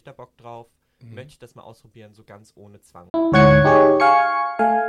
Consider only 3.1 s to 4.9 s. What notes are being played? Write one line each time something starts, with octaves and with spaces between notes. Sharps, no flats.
E4
D2 G#2 C#5 F#5 G#6 C#7
D#4 G4 G#4 C#5
F5 G#5 C#6 C#7
A3 F5 G#5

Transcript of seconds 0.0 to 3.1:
ich da Bock drauf? Mhm. Möchte ich das mal ausprobieren, so ganz ohne Zwang